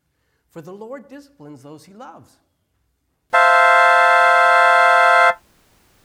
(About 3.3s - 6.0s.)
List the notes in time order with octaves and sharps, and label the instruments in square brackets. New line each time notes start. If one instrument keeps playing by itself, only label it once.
[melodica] C5 E5 F5 A5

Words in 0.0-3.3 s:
For the Lord disciplines those he loves,